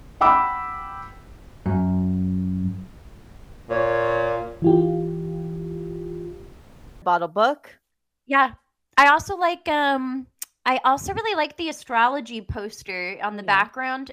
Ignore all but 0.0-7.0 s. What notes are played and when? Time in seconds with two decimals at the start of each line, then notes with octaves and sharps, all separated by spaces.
0.21 F#5 G5 B5 D6 E6
1.66 F#2
3.69 A#2 C#5
4.62 E3 F4 G4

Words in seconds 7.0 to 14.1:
bottle book. Yeah. I also like um I also really like the astrology poster on the Yeah. background.